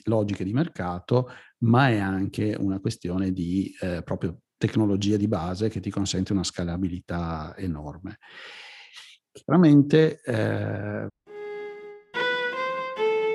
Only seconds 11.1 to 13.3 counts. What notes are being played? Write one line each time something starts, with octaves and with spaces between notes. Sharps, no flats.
G#4
B4
C5
A4